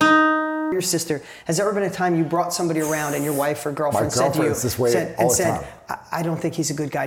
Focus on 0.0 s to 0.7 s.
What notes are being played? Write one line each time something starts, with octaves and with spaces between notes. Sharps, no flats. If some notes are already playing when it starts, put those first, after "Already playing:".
D#4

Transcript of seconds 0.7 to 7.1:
your sister. Has there ever been a time you brought somebody around and your wife or girlfriend said to you, girlfriend's this way said, and said. I, I don't think he's a good guy.